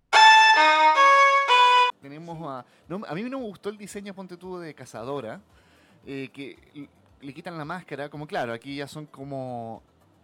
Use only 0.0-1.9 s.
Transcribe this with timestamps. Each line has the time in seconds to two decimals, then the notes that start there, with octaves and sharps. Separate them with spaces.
0.13 A5
0.56 D#4
0.95 C#5
1.48 B4